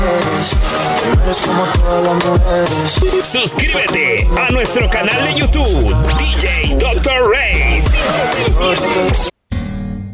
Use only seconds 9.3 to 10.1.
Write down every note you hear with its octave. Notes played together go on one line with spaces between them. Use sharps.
D#1 G2 A#3